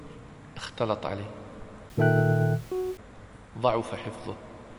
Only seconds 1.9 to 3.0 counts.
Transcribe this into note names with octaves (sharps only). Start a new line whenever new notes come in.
A#2 D#3 A4 E5 G5 F#6
F#4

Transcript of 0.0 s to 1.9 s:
اختلط عليه.